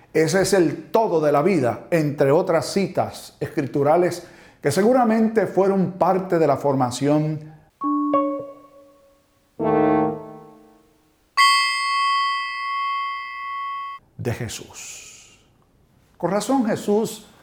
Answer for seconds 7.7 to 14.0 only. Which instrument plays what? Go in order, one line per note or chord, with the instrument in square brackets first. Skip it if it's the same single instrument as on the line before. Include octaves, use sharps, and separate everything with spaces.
[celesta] D4 C#6
[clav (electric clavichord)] C#5
[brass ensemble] D#2 A2 D#3 A3 A#3
[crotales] C#6 B6 C7 G7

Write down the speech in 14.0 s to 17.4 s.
de Jesús. Con razón Jesús